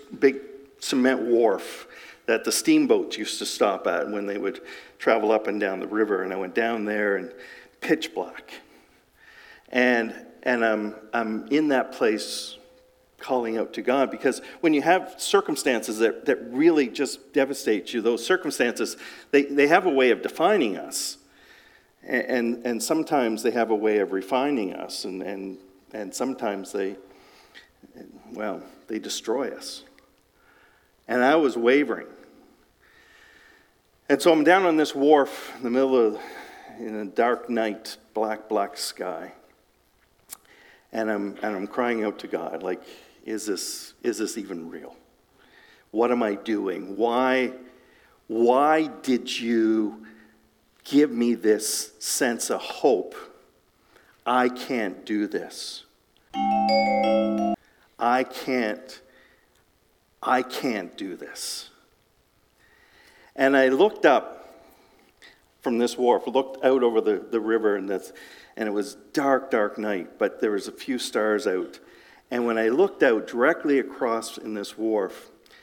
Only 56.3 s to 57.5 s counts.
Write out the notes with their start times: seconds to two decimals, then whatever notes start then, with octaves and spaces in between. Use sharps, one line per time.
56.34 G#3 C#4 E4 G5
56.51 E5
56.69 C#5
56.86 C5
57.03 G#3 C#4 E4 E5
57.38 F5